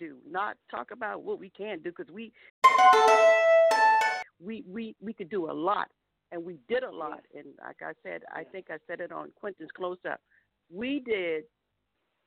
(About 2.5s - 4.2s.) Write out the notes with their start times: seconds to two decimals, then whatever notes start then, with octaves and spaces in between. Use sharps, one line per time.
2.64 C6
2.78 F#5
2.93 A4
3.08 E5
3.71 A5
4.01 F#5